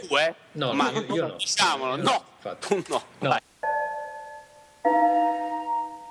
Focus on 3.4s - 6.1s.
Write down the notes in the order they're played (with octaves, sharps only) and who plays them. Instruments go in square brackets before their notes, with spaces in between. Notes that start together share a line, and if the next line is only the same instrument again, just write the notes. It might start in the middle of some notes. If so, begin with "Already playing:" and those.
[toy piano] C5 D5 A5
[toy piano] D#4 B4 F5 [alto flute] A#5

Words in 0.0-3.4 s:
tu, eh? No, Ma io, io no. diciamolo, no. no. No, Vai.